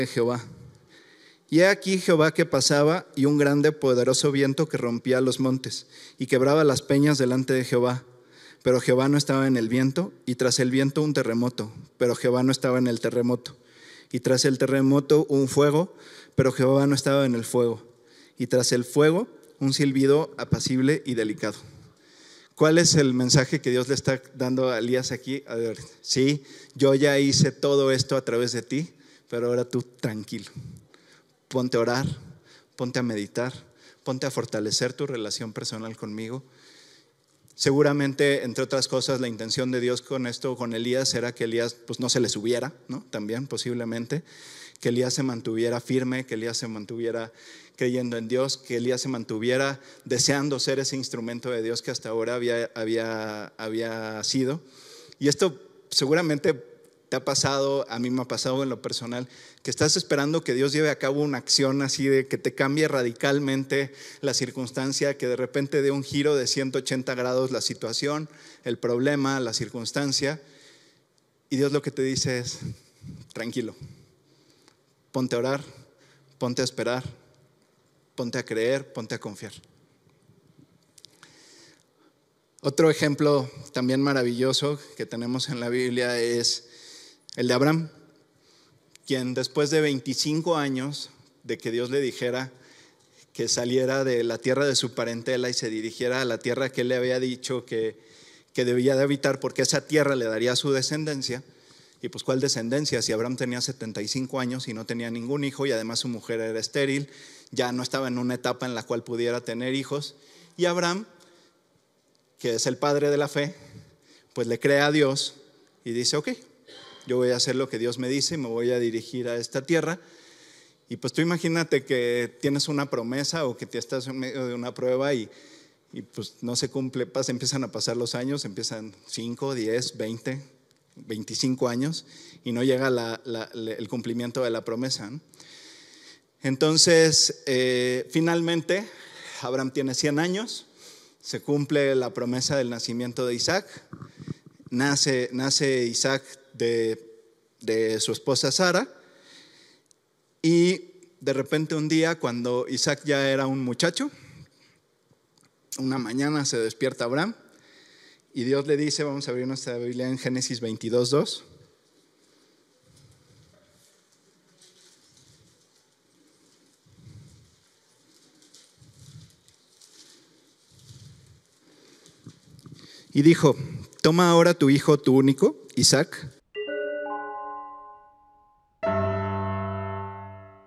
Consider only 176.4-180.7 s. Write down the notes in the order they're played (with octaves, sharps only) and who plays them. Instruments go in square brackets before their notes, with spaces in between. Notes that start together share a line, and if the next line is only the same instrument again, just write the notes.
[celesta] G#4 B6 F7
D4 C#5 D5 F#6
G#5 C6
[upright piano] G2 E5